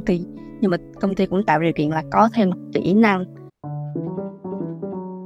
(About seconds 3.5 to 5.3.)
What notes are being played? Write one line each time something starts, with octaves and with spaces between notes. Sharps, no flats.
D3
E3
F#3
G3
F#3
G3
E3
G3
F#3